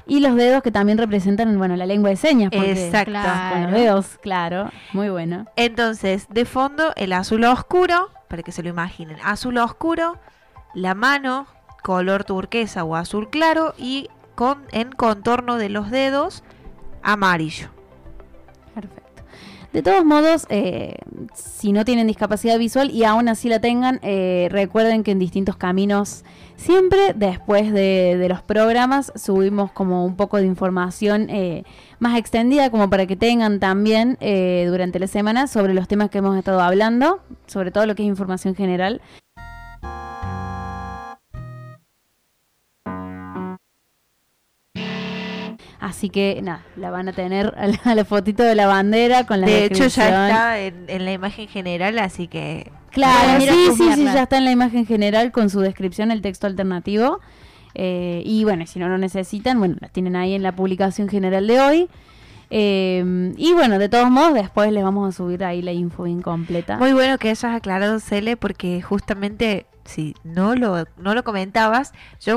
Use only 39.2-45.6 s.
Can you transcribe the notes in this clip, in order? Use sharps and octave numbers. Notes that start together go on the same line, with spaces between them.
E1 F5 A#5
D2 A#3 C4 F4 G#5
C2 F#2
B2 E3 D#5
F#2
F#3
F#3 A3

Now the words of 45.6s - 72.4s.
Así que nada, la van a tener a la, a la fotito de la bandera con la de hecho, ya está en, en la imagen general, así que... Claro, sí, sí, sí, ya está en la imagen general con su descripción, el texto alternativo. Eh, y bueno, si no lo necesitan, bueno, las tienen ahí en la publicación general de hoy. Eh, y bueno, de todos modos, después les vamos a subir ahí la info incompleta. Muy bueno que hayas aclarado, Cele, porque justamente, si no lo, no lo comentabas, yo